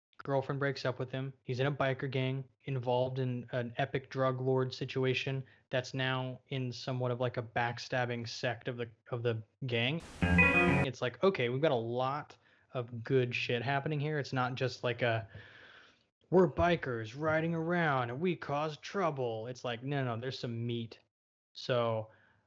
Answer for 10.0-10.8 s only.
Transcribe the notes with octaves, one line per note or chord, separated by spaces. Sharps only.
F2
C#4 B4
F3
F#2 C#3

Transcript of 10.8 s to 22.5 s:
It's like, okay, we've got a lot of good shit happening here. It's not just like a we're bikers riding around and we cause trouble. It's like, no, no, there's some meat. So